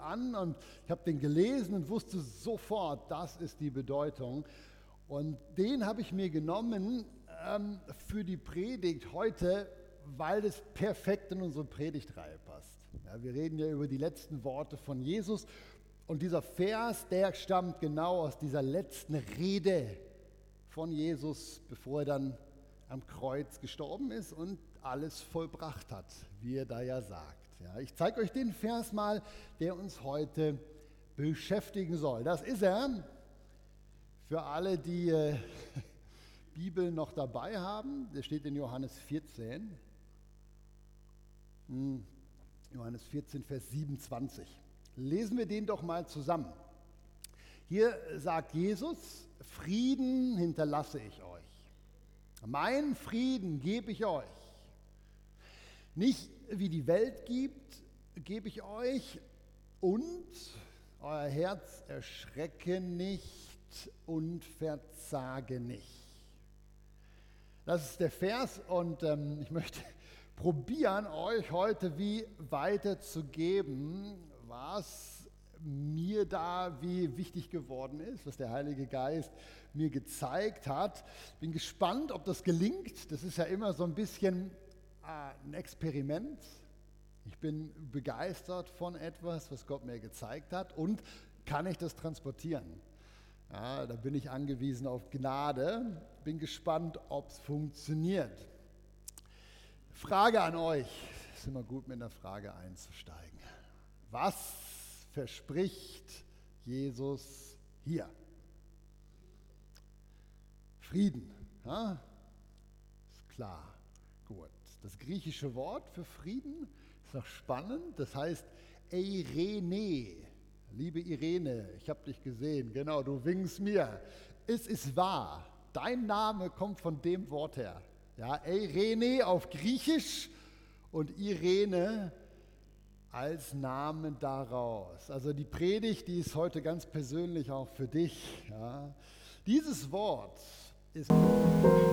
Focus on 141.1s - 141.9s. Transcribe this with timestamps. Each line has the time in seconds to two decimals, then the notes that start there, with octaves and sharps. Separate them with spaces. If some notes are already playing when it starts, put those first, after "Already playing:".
Already playing: E2 G#3 A#4
141.23 E2 B4
141.44 E2
141.63 F#3 A#4 C5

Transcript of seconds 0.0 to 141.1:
an und ich habe den gelesen und wusste sofort, das ist die Bedeutung. Und den habe ich mir genommen ähm, für die Predigt heute, weil es perfekt in unsere Predigtreihe passt. Ja, wir reden ja über die letzten Worte von Jesus und dieser Vers, der stammt genau aus dieser letzten Rede von Jesus, bevor er dann am Kreuz gestorben ist und alles vollbracht hat, wie er da ja sagt. Ja, ich zeige euch den Vers mal, der uns heute beschäftigen soll. Das ist er. Für alle, die äh, Bibel noch dabei haben, der steht in Johannes 14. Hm, Johannes 14, Vers 27. Lesen wir den doch mal zusammen. Hier sagt Jesus, Frieden hinterlasse ich euch. Mein Frieden gebe ich euch. Nicht wie die Welt gibt, gebe ich euch und euer Herz erschrecke nicht und verzage nicht. Das ist der Vers und ähm, ich möchte probieren, euch heute wie weiterzugeben, was mir da wie wichtig geworden ist, was der Heilige Geist mir gezeigt hat. Bin gespannt, ob das gelingt. Das ist ja immer so ein bisschen ein Experiment. Ich bin begeistert von etwas, was Gott mir gezeigt hat und kann ich das transportieren? Ja, da bin ich angewiesen auf Gnade. Bin gespannt, ob es funktioniert. Frage an euch. Es ist immer gut, mit einer Frage einzusteigen. Was verspricht Jesus hier? Frieden. Ja? Ist klar. Gut. Das griechische Wort für Frieden ist noch spannend. Das heißt Eirene. Liebe Irene, ich habe dich gesehen. Genau, du winkst mir. Es ist wahr. Dein Name kommt von dem Wort her. Ja, Eirene auf Griechisch und Irene als Namen daraus. Also die Predigt, die ist heute ganz persönlich auch für dich. Ja. Dieses Wort ist